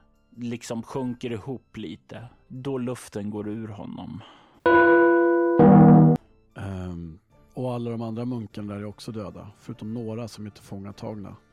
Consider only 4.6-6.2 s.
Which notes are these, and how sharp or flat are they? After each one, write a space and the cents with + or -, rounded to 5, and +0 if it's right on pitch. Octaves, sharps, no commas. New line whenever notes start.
F4 -30 B4 +0
D#3 +30 G3 +0 B3 -40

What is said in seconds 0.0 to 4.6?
liksom sjunker ihop lite då luften går ur honom.